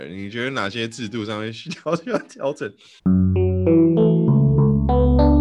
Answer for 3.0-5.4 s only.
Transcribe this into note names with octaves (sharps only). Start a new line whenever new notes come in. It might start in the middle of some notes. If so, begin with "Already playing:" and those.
F#2
F#3
E3
A3
C#2
C#2
B3
D4